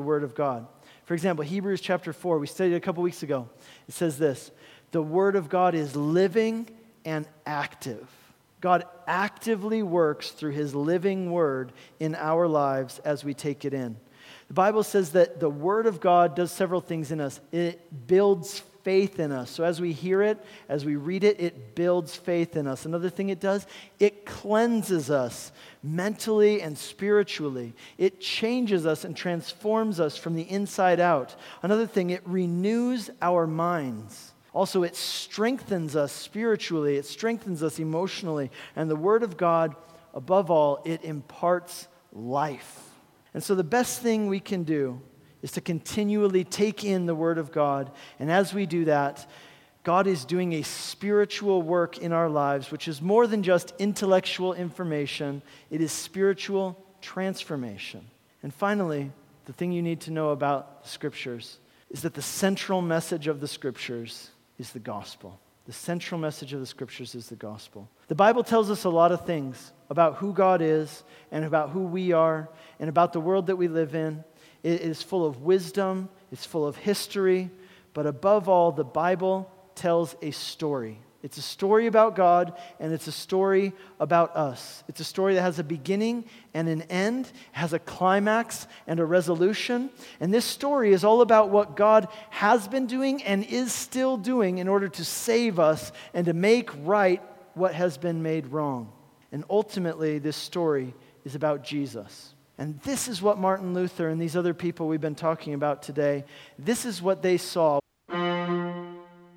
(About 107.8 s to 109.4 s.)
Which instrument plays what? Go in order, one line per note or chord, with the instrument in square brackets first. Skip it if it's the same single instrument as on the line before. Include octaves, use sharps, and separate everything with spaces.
[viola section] F3